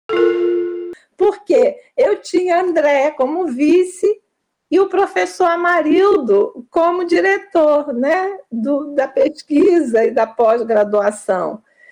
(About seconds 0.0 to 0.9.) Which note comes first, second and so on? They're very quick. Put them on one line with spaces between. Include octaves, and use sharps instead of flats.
A4 F4 A#4